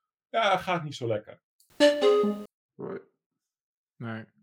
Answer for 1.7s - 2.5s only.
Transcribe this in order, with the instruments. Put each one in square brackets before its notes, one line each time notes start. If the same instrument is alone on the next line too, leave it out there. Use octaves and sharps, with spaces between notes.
[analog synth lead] D4 [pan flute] D5
[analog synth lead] C4 [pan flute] G#4
[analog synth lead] G#3